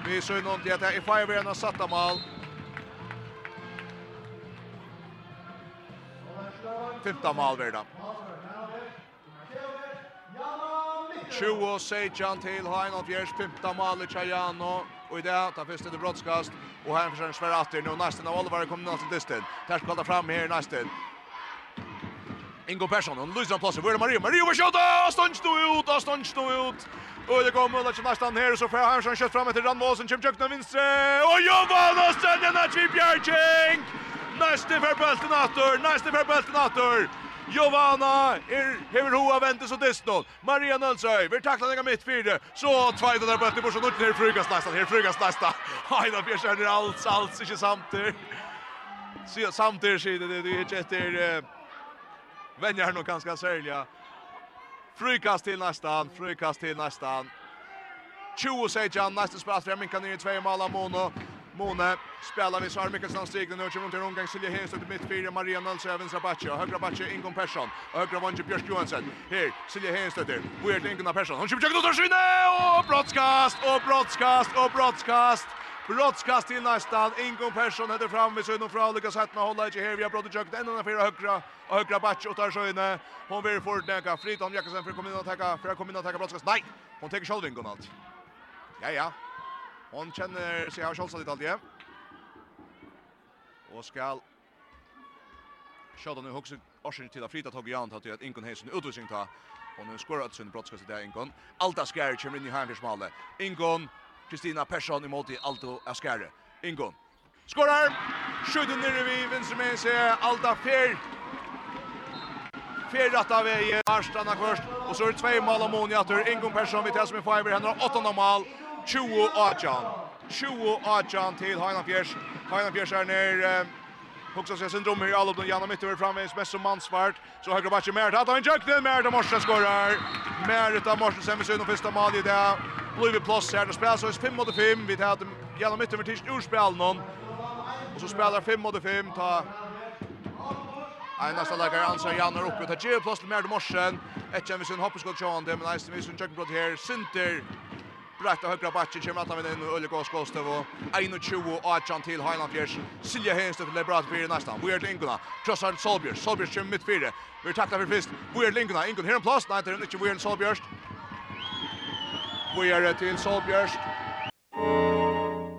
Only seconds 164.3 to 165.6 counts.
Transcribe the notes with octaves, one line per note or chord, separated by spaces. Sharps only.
F2 D3 G#3 A#5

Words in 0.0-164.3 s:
Vi ser någon det här i en satta mål. 15 mål värda. 20 og Sejan til Hein og Fjers, 15 maler Chayano, og i det, ta første til brottskast, og Hein forsøker Sverre atter, nå nesten av Oliver kommer nå til distin, Ters kallar fram her nesten. Ingo Persson, og Luisland plasser, hvor er Mario? Mario vil skjøte, stånds nå ut, Stånds nå ut! Og det kommer Ulla til nesten her, så får Hein skjøtt fram etter Randmåsen, kjem kjøkken vinstre, og Jovan og Stenjen er Tvibjergjeng! Nesten for bølten atter, nesten for bølten atter! Jovana er hever hoa ventes og distan. Maria Nølsøy, vi takla den mitt fire. Så tveit der bøtt i borsen ut her frugas nästa, her frugas nästa. Hajda er alls alls inte samtidigt. Så samtidigt sier det det er ikke etter efter vänjer nog ganske særlig. Frukast till nästan, frukast till nästan. 20 säger han nästa spelare, men kan ni två mål av Mono. Måne spelar vi Sara Mikkelsen stigna nu kommer till omgång Silje Hens ut mitt fyra Maria Nalsa även Sabache och högra backe Ingon Persson och högra vänster Björk Johansson. Här Silje Hens där. Weird Ingon Persson. Hon försöker ut och skjuter och broadcast och broadcast och broadcast. Brottskast till nästan. Ingon Persson heter fram med Sundon från olika sätt med hålla inte här. Vi har brottet jukt ända när fyra högra och högra backe och tar sjöne. Hon vill få näka fritt Jakobsen för kommunen att attacka för kommunen att attacka brottskast. Nej, hon tar själv Ingon allt. Ja ja, Hon känner sig av Scholz lite alltid. Och ska Shot on hooks Ocean till att flytta tag i hand att att Inkon Hesen utvisning ta. Och nu skorar att sin brottskast där Inkon. Alta skär kommer in i hangersmalle. Inkon Kristina Persson emot i Alto Askare. Inkon skorar. Skjuter ner i vänster med sig Alta Fer. Fer rätta vägen. Arstanna först och så är det två mål av Monia Persson vid tar som i fiver. Han har åttonde mål. 20 Ajan. 20 Ajan till Heinan Fjärs. Heinan Fjärs är ner Huxa sig syndrom här alla den Janna mitt över framvis mest som mansvart så högra backen Mert att han jökte Mert och Morsen skorar. Mert av Morsen sen vi syns första mål i det Blue plus här det spelar så är 5 mot 5 vi tar Janna mitt över tills urspel någon och så spelar 5 mot 5 ta Ein nästa lägger Janna upp och tar Geo plus till Mert Morsen. Ett känner vi syn hoppskott Johan det men Einstein vi syn jökte blott här Sinter Rätta högra backen kommer att vinna en Ulle Gåsgåstev och 21 Achan till Highland Fjärs. Silja Henstedt till Lebrat för nästan. Weird är Inguna. Krossar Solbjörn. Solbjörn kommer mitt fyra. Vi tacklar för fist. Weird är till Inguna. Ingun här en plats. Nej, det är inte Weird är Solbjörn. Vi till Solbjörn.